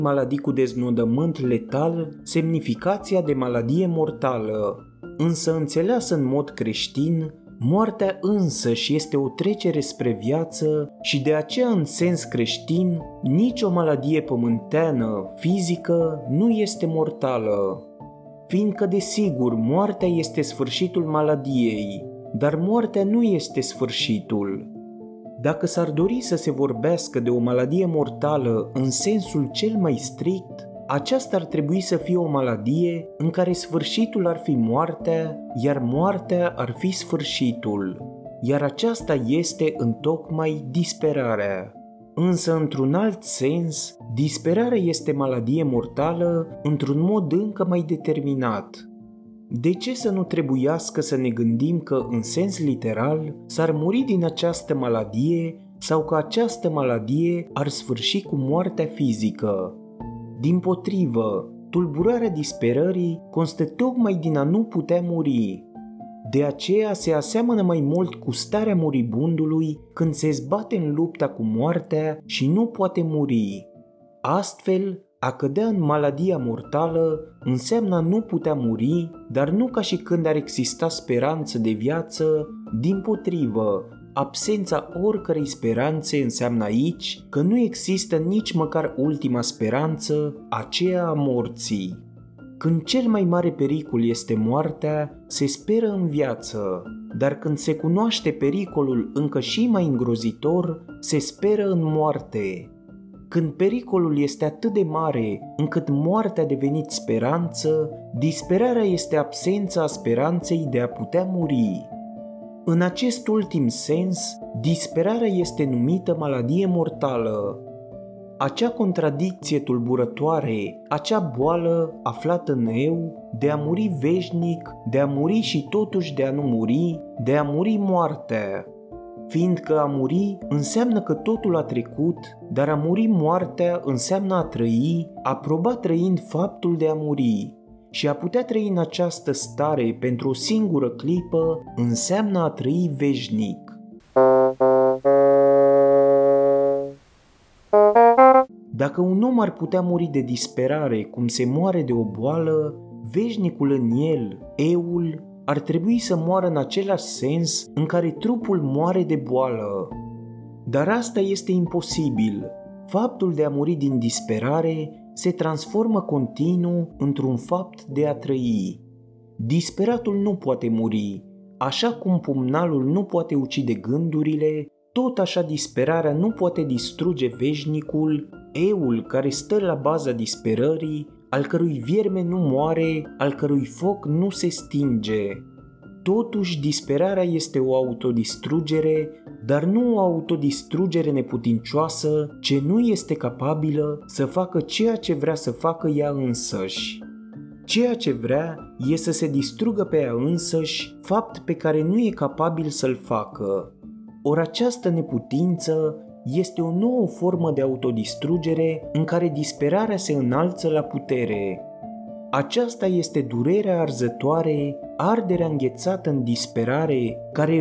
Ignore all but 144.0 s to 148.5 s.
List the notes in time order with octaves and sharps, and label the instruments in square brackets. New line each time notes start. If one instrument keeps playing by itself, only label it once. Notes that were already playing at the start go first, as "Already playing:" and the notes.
[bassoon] C3
C3
C#3
G#3
A#3
C4
C4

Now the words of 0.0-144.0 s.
maladii cu deznodământ letal semnificația de maladie mortală, însă înțeleasă în mod creștin, moartea însăși este o trecere spre viață și de aceea în sens creștin, nicio maladie pământeană, fizică, nu este mortală. Fiindcă, desigur, moartea este sfârșitul maladiei, dar moartea nu este sfârșitul. Dacă s-ar dori să se vorbească de o maladie mortală în sensul cel mai strict, aceasta ar trebui să fie o maladie în care sfârșitul ar fi moartea, iar moartea ar fi sfârșitul, iar aceasta este întocmai disperarea. Însă, într-un alt sens, disperarea este maladie mortală într-un mod încă mai determinat, de ce să nu trebuiască să ne gândim că, în sens literal, s-ar muri din această maladie sau că această maladie ar sfârși cu moartea fizică? Din potrivă, tulburarea disperării constă tocmai din a nu putea muri. De aceea se aseamănă mai mult cu starea moribundului când se zbate în lupta cu moartea și nu poate muri. Astfel, A cădea în maladia mortală înseamnă a nu putea muri, dar nu ca și când ar exista speranță de viață, din potrivă, absența oricărei speranțe înseamnă aici că nu există nici măcar ultima speranță, aceea a morții. Când cel mai mare pericol este moartea, se speră în viață, dar când se cunoaște pericolul încă și mai îngrozitor, se speră în moarte. Când pericolul este atât de mare încât moartea a devenit speranță, disperarea este absența speranței de a putea muri. În acest ultim sens, disperarea este numită maladie mortală. Acea contradicție tulburătoare, acea boală aflată în eu, de a muri veșnic, de a muri și totuși de a nu muri, de a muri moartea. Fiindcă a muri înseamnă că totul a trecut, dar a muri moartea înseamnă a trăi, a proba trăind faptul de a muri, și a putea trăi în această stare pentru o singură clipă înseamnă a trăi veșnic.